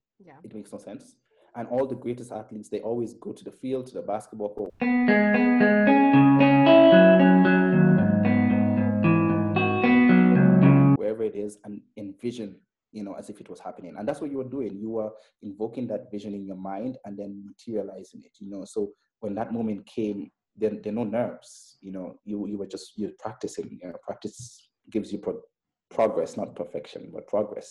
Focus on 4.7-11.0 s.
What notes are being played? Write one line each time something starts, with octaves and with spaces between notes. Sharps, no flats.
B3
G#3
B3
G#3
C#4
C#3
C#4
E4
F#3
C#4
F#3
D#2
G#2
B3
G#2
G#2
E3
G#2
F#4
B3
F#3
C#2
C#3